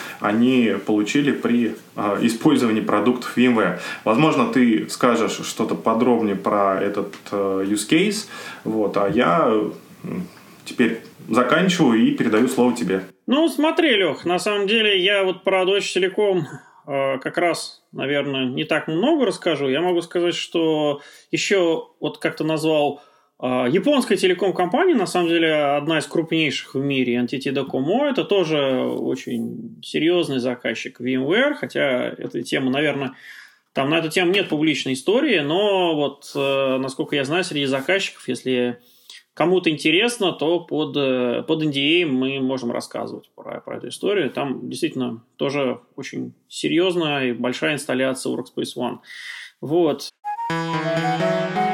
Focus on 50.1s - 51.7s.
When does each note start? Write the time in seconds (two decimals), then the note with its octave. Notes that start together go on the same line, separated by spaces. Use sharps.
50.25 G#5
50.37 A#5
50.49 E3 B5
50.67 B5
50.73 D#3
50.85 E5
50.97 E3
51.03 F#5
51.20 F#3 E5
51.56 G#3 F#5